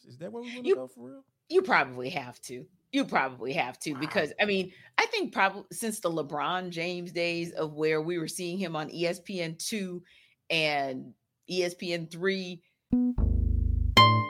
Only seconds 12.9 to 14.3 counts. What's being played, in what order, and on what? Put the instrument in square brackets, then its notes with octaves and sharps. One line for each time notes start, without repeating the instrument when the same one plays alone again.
[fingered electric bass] B3
G#1 D#2
[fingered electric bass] A2 [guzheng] C6